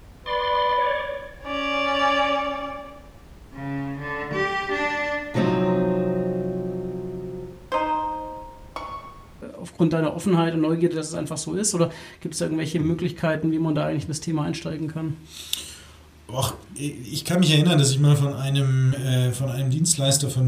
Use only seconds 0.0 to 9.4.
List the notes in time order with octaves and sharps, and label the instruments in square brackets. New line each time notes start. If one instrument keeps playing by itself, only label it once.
[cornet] B4 [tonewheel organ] D5 C6
[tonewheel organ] C#5 D5
[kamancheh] C#4 D5
[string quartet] C#3
D3
G4
D4
[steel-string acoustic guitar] C3 F3 F#3 C4 D#4
[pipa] D#4 C5
C#6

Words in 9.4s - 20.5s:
aufgrund deiner Offenheit und Neugierde, dass es einfach so ist? Oder gibt es da irgendwelche Möglichkeiten, wie man da eigentlich in das Thema einsteigen kann? Och, ich kann mich erinnern, dass ich mal von einem, äh, von einem Dienstleister von